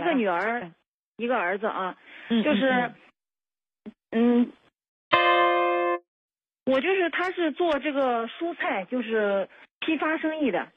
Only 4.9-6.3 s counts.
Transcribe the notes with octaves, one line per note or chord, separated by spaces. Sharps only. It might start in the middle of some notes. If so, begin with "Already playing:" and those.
F4 C5 D5 D#5